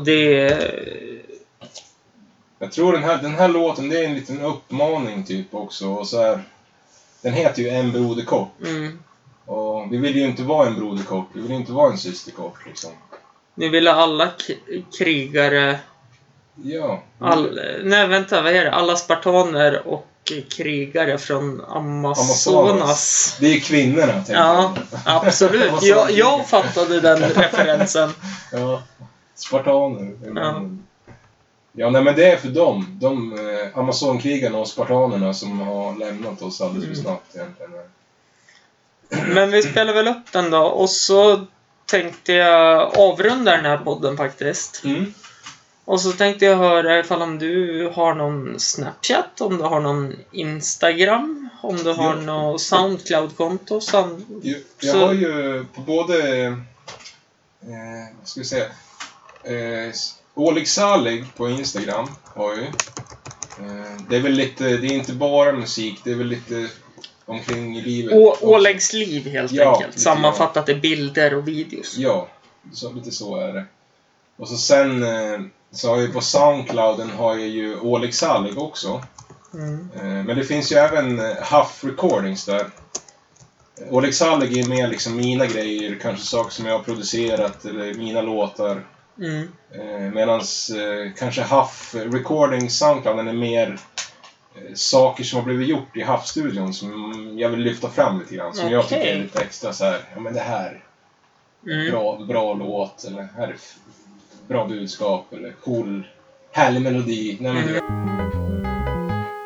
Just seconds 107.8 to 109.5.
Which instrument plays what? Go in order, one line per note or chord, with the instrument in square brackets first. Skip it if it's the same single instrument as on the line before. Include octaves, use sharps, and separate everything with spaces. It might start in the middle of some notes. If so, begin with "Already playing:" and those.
Already playing: [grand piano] D#4 G4 G#4
[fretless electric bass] G#2
[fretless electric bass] G3 [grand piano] G#4
[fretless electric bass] F2 [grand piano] B4
[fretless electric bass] F2
G3
[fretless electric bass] C2 [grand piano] G#4
[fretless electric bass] C2
[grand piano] B4
[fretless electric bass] F3
[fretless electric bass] G#2 [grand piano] G#4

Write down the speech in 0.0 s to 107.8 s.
det är... Jag tror den här, den här låten, det är en liten uppmaning typ också. Och så här, den heter ju En broderkock. Mm, Och vi vill ju inte vara en broderkock, vi vill inte vara en systerkock liksom. Nu vill alla krigare... Ja. All, nej, vänta, vad är det? Alla spartaner och krigare från Amazonas. Amazonas. Det är kvinnorna, tänker Ja, jag. absolut. Jag, jag fattade den referensen. Ja. Spartaner. Ja. Ja, nej men det är för dem. De eh, Amazonkrigarna och spartanerna som har lämnat oss alldeles för Mm. snabbt egentligen. Men vi spelar väl upp den då och så tänkte jag avrunda den här podden faktiskt. Mm. Och så tänkte jag höra ifall om du har någon Snapchat, om du har någon Instagram, om du har Ja. något Soundcloud-konto. Sound... Jag, jag har ju på både, eh, vad ska vi säga, eh, Oleg Salig på Instagram har jag ju. Eh, det är väl lite, det är inte bara musik, det är väl lite omkring i livet. Å-. Åläggs liv helt Ja, enkelt. Sammanfattat i bilder och videos. Ja, så, lite så är det. Och så sen eh, så har jag ju på Soundclouden har jag ju Oleg Salig också. Mm. Eh, Men det finns ju även eh, Huff Recordings där. Oleg Salig är mer liksom mina grejer, kanske saker som jag har producerat eller mina låtar. Mm. Medan kanske Huff Recording Soundclouden är mer saker som har blivit gjort i Huff-studion som jag vill lyfta fram lite grann. Som jag tycker är lite extra så här, ja men det här, Mm. bra, bra låt eller här bra budskap eller cool, härlig melodi. Nej men du Mhm.